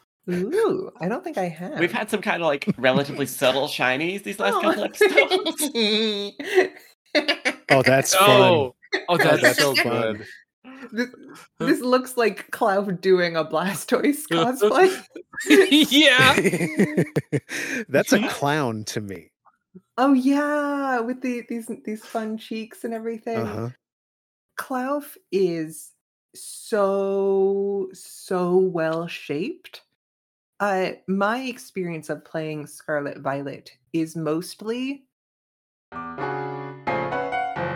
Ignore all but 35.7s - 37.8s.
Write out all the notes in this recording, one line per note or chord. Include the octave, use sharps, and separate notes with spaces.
E2 D6
C#3 D4 F#4 G#4
A#1 C#3 F3 A3 G#5 C7
C#4 B4 E5 F#5
F5 F#5
F#1 E3 F3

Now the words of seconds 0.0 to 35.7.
ooh, I don't think I have. We've had some kind of like relatively subtle shinies these last couple episodes. Oh, that's fun. oh oh that's that's so fun. Good this, this looks like Klawf doing a Blastoise cosplay. yeah. That's a clown to me. oh yeah, with the these these fun cheeks and everything. Uh-huh. Klawf is so so well shaped. Uh, my experience of playing Scarlet Violet is mostly,